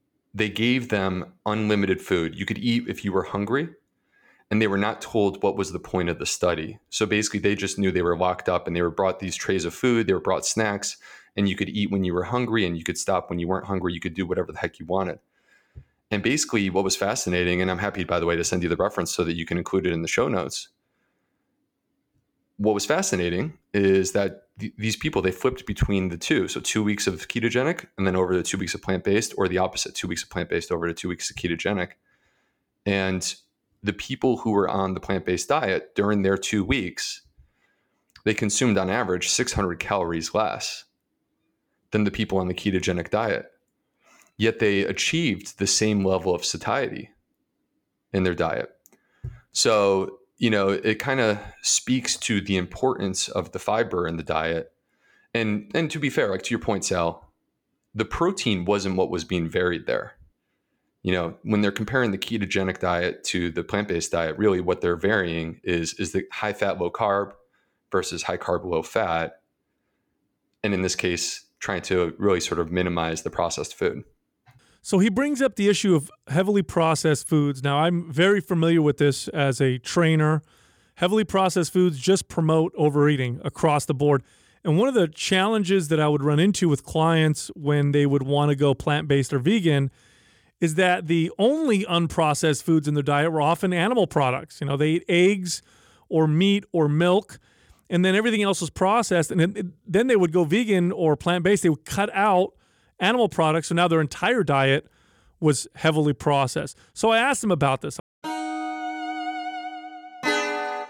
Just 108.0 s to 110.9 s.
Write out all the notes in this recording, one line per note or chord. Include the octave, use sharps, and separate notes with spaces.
D#4 F#5
B3 D4 G#4